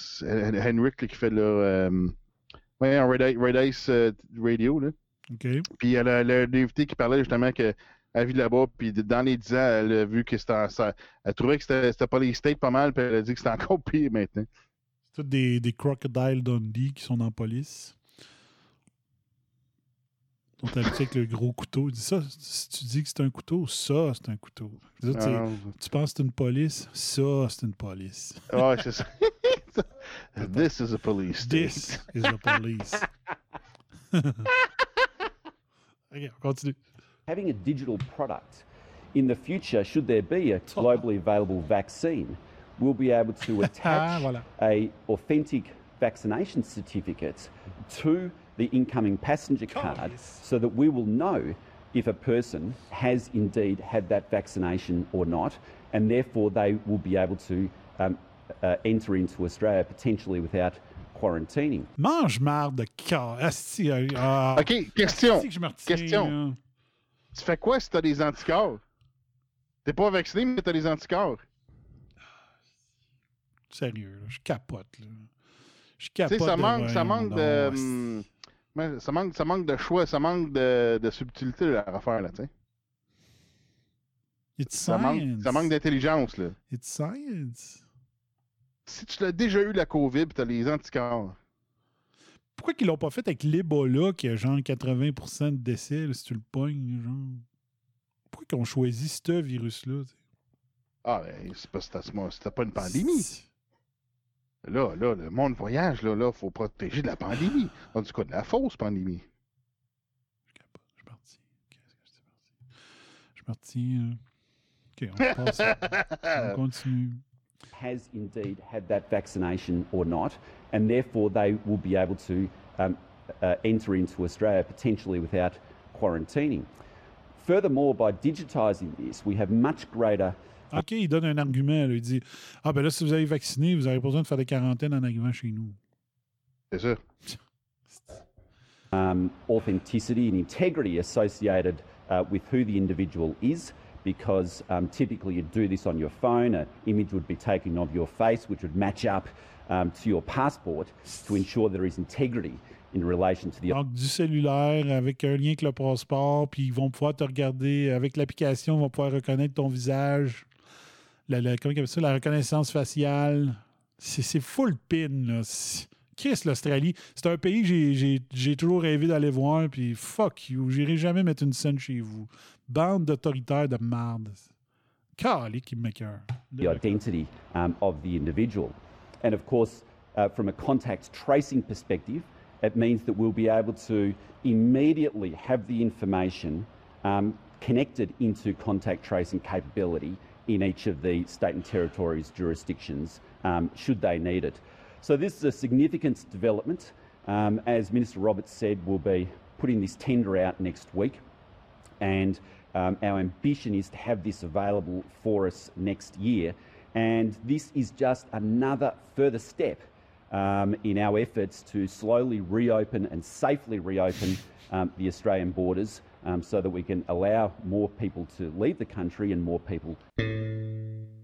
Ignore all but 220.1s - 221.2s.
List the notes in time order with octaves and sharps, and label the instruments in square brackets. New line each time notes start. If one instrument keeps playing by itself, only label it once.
[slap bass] A2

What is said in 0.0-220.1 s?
Henrik, là, qui fait le ouais, Red, Ice- Radio. Là. OK. Puis elle a, elle a un invité qui parlait justement que elle vit là-bas, puis dans les 10 ans, elle a vu que c'était en- ça, elle trouvait que c'était pas les states pas mal, puis elle a dit que c'était encore pire maintenant. C'est tous des, des Crocodile Dundee qui sont dans la police. Ils sont habitués avec le gros couteau. Disent ça, si tu dis que c'est un couteau, ça, c'est un couteau. Autres, Ah, tu penses que c'est une police, ça, c'est une police. ouais, c'est ça. This is a police. This is the police. OK, on continue. having a digital product in the future, should there be a globally available vaccine, we'll be able to attach voilà. a authentic vaccination certificate to the incoming passenger card so that we will know if a person has indeed had that vaccination or not, and therefore they will be able to um, uh, enter into Australia potentially without quarantining. Mange marde de cas. Asti, euh, ah, OK, question. asti que je me retiens, Question. là. Tu fais quoi si t'as des anticorps? T'es pas vacciné, mais t'as des anticorps. Sérieux, là, je capote. Là. Je Tu sais, capote. ça de manque, ça manque de. hum, mais ça manque, ça manque de choix, ça manque de, de subtilité là, à refaire, là, tu sais. It's Ça manque, science. ça manque d'intelligence, là. It's science. Si tu l'as déjà eu la COVID et t'as les anticorps, Pourquoi qu'ils l'ont pas fait avec l'Ebola qui a genre 80% de décès là, si tu le pognes, genre? Pourquoi qu'ils ont choisi ce virus-là? tu ah, ben, c'est pas, c'était, c'était pas une pandémie. Là, là, le monde voyage, là, là, faut protéger de la pandémie. En tout cas, de la fausse pandémie. Je capote. Je suis parti. Qu'est-ce que je suis parti? Je suis parti. euh. OK, on passe. on continue. Has indeed had that vaccination or not, and therefore they will be able to um, uh, enter into Australia potentially without quarantining. Furthermore, by digitising this, we have much greater OK, il donne un argument. là. Il dit Ah, ben là, si vous avez vacciné, vous n'avez pas besoin de faire des quarantaines en arrivant chez nous. C'est ça. um, authenticity and integrity associated uh, with who the individual is. Because um, typically you'd do this on your phone, an image would be taken of your face, which would match up um, to your passport to ensure there is integrity in relation to the Donc, du cellulaire avec un lien avec le passeport, puis ils vont pouvoir te regarder avec l'application, ils vont pouvoir reconnaître ton visage. La, la- comment ça? La reconnaissance faciale. C'est full pin, là. Chris, l'Australie, c'est un pays que j'ai toujours rêvé d'aller voir, puis fuck you, j'irai jamais mettre une scène chez vous. Bande d'autoritaires de marde. Qui m'écœure. the identity um, of the individual. And of course, uh, from a contact tracing perspective, it means that we'll be able to immediately have the information um, connected into contact tracing capability in each of the state and territories jurisdictions um, should they need it. So this is a significant development. Um, as Minister Roberts said, we'll be putting this tender out next week and um, our ambition is to have this available for us next year. And this is just another further step um, in our efforts to slowly reopen and safely reopen um, the Australian borders um, so that we can allow more people to leave the country and more people